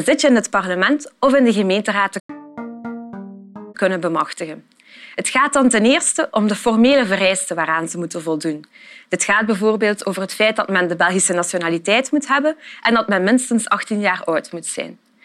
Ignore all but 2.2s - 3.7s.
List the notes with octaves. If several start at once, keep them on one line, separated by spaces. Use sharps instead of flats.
D4
A#3
A#3
G3
G#3